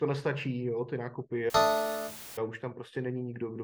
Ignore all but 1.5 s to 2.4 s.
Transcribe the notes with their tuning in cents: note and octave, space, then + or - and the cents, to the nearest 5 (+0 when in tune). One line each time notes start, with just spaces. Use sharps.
A3 +0 D4 +0 D#6 +0